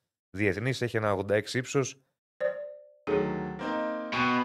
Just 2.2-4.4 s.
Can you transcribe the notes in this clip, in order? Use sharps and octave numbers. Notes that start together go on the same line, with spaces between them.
C5 D5
D2 D#3 F#3 G#4 A4
A#3 C4 D#4
B2 G5 G#5 C#6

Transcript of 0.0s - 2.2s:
διεθνής, έχει ένα 86 ύψος